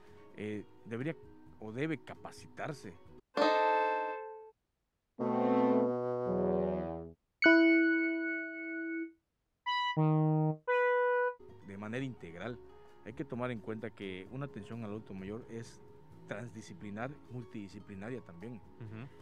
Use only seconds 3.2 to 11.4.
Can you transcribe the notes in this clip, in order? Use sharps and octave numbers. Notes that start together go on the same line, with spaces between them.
D4 D#4 A4 C5
B2 A3 B3 C4
E2 F#3
E4 F#6 C#7
B5
D#3
B4